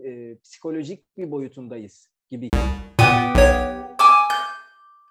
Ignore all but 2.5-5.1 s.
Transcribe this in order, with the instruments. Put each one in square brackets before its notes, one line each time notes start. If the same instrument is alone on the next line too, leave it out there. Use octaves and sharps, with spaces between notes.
[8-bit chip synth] C2
[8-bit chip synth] A#2 [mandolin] B3 G4 D#6
[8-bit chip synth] B1 C#5
[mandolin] G#5 D6 E6
G6